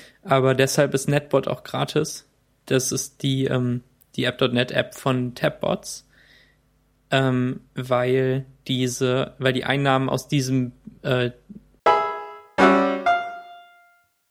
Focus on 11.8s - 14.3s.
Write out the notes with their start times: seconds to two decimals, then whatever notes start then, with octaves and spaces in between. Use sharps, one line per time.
11.86 G#4 E5 B5
12.58 G3 C#4 F#4 D5 E5
13.06 F5